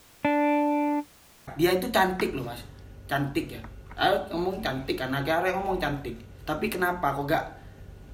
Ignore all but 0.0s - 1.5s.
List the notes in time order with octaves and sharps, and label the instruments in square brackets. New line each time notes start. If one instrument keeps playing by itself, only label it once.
[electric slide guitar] D4